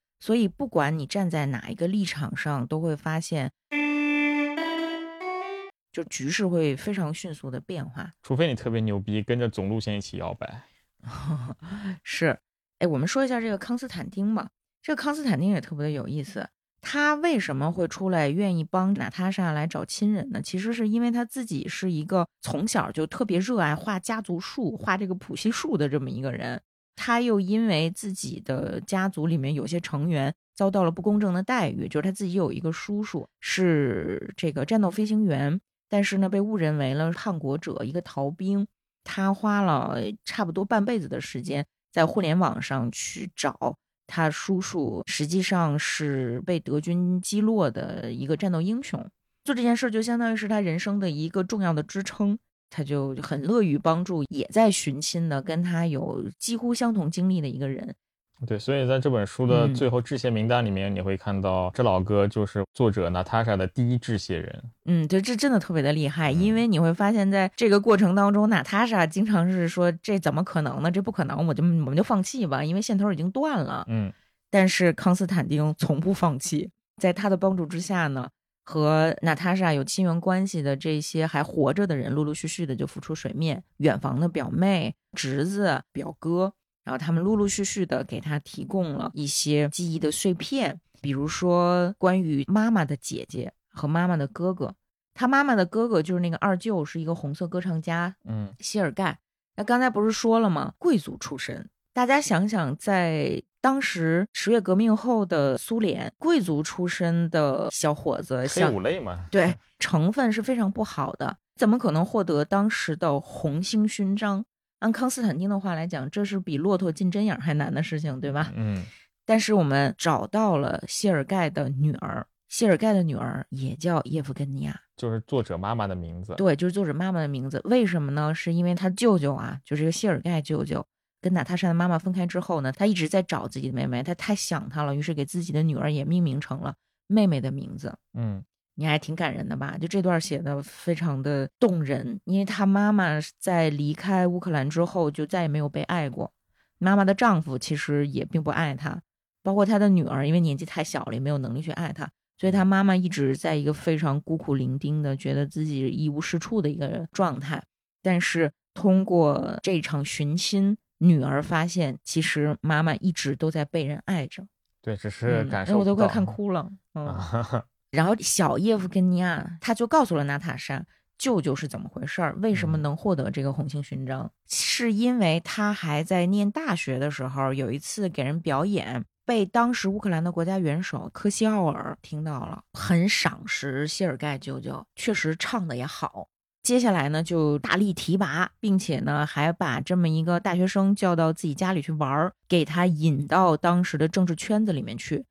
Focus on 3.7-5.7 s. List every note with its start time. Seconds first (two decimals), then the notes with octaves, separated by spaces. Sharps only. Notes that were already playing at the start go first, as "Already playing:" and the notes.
3.72 D4
4.57 E4
4.78 E4
5.21 F#4
5.41 G4